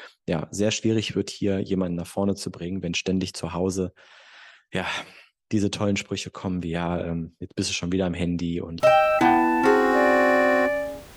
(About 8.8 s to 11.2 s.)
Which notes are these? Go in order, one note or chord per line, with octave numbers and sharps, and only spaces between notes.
D#5 G5 E6
B3 E4 F#5 G5 A5
C4 C#4 F#4 G#4
D5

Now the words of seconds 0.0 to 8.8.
ja sehr schwierig wird, hier jemanden nach vorne zu bringen, wenn ständig zu Hause ja diese tollen Sprüche kommen wie, ja, ähm, jetzt bist du schon wieder am Handy und